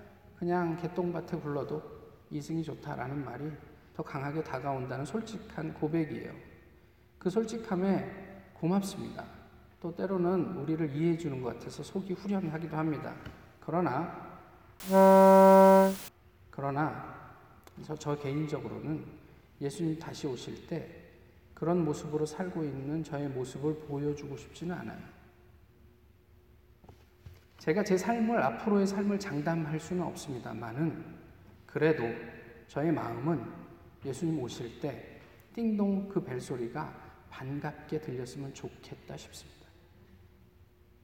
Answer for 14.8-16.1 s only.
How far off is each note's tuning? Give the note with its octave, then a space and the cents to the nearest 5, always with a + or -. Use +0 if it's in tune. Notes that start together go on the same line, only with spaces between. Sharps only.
G3 -35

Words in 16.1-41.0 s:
그러나, 저, 저 개인적으로는 예수님 다시 오실 때 그런 모습으로 살고 있는 저의 모습을 보여주고 싶지는 않아요. 제가 제 삶을, 앞으로의 삶을 장담할 수는 없습니다만은 그래도 저의 마음은 예수님 오실 때 띵동 그 벨소리가 반갑게 들렸으면 좋겠다 싶습니다.